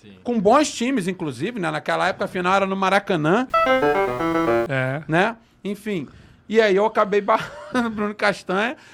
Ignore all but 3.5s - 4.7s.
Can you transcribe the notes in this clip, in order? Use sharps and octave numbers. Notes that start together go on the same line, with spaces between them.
E5
C4
D3
G3
B2
E3
E3
A#2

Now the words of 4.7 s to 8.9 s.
É. Né? Enfim. E aí eu acabei barrando o Bruno Castanha,